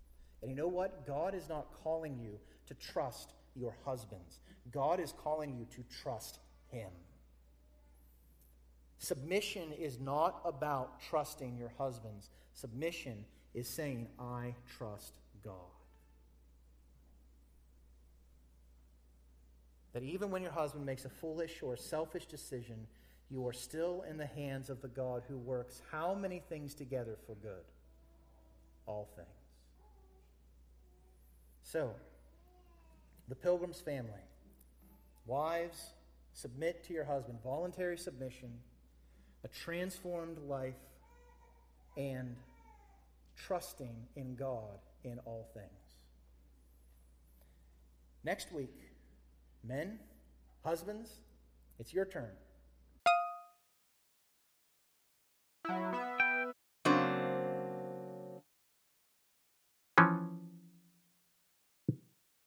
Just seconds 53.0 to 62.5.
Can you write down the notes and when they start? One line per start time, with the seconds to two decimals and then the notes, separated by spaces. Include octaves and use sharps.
53.06 F5 D#6
55.65 F#3 E4
55.93 B3 E5
56.20 G5
56.85 C#3 F#3 A#3 C4 D4 C5
59.98 E3 F3 C#4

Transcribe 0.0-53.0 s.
And you know what? God is not calling you to trust your husbands, God is calling you to trust Him. Submission is not about trusting your husbands. Submission is saying, I trust God. That even when your husband makes a foolish or selfish decision, you are still in the hands of the God who works how many things together for good? All things. So, the Pilgrim's family, wives, submit to your husband, voluntary submission, a transformed life, and trusting in God in all things. Next week, men, husbands, it's your turn.